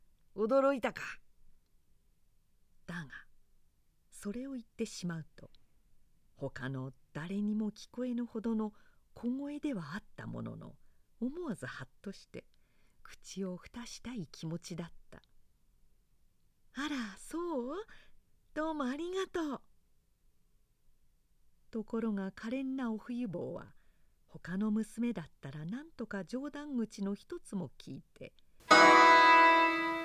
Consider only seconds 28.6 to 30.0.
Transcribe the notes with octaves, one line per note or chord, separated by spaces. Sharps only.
E3 D#4 E4 F#4 B4